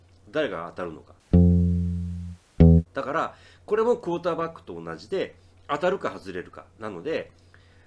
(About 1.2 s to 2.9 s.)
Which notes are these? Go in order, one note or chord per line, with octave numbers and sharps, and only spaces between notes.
F2
E2